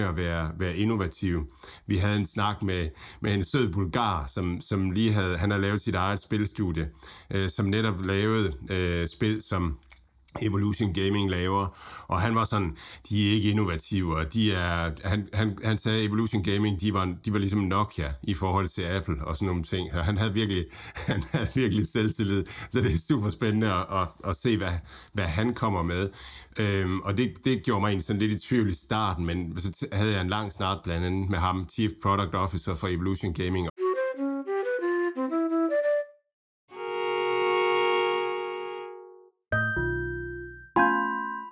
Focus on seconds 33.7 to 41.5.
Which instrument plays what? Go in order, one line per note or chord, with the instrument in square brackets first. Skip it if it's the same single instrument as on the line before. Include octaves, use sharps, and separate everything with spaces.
[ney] F#4
C5
C#4
G4
B4
F4
C4
E4
E4
D5
D5
[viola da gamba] F#4 G#4 A#4
[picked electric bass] A2 [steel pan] D#5 [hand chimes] G6
[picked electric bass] B1 D#3 [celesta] F4
[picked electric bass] A3 B3 C#4 [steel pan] F4 G#5 [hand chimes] B5 [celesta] C6 G6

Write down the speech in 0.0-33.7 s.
at være, være innovativ. Vi havde en snak med, med en sød bulgar, som, som lige havde, han har lavet sit eget spilstudie, øh, som netop lavede øh, spil, som Evolution Gaming laver, og han var sådan, de er ikke innovative, og de er, han, han, han sagde, Evolution Gaming, de var, de var ligesom Nokia i forhold til Apple og sådan nogle ting, og han havde virkelig, han havde virkelig selvtillid, så det er super spændende at, at, at se, hvad, hvad han kommer med. Øhm, og det, det gjorde mig egentlig sådan lidt i tvivl i starten, men så havde jeg en lang snart blandt andet med ham, Chief Product Officer for Evolution Gaming,